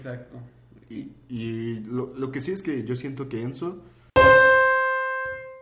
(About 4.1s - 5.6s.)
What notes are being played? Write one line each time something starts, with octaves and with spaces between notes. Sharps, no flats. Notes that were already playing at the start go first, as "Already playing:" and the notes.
C5